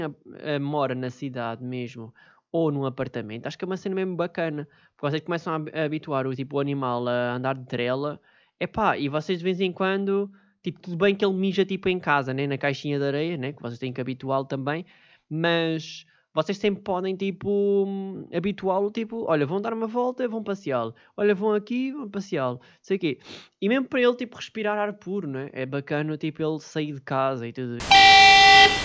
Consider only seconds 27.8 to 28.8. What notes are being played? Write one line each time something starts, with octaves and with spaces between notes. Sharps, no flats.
G#4 G5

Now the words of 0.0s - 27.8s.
a, a, mora na cidade mesmo, ou num apartamento, acho que é uma cena mesmo bacana. Porque vocês começam a, habituar o tipo o animal a andar de trela, epá, e vocês de vez em quando, tipo, tudo bem que ele mija tipo em casa, né? Na caixinha de areia, né? Que vocês têm que habituá-lo também, mas vocês sempre podem, tipo, habituá-lo, tipo, olha, vão dar uma volta, vão passeá-lo. Olha, vão aqui, vão passeá-lo. Sei o quê. E mesmo para ele, tipo, respirar ar puro, né? É bacana, tipo, ele sair de casa e tudo